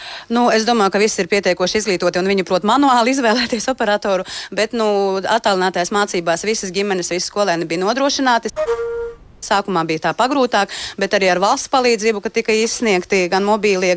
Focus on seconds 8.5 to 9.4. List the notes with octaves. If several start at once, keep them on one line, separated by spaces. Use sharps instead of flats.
D#5
A#4
A#4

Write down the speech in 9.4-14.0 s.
Sākumā bija tā pagrūta grūtāk, bet arī ar valsts palīdzību, ka tika izsniegti gan mobīlie,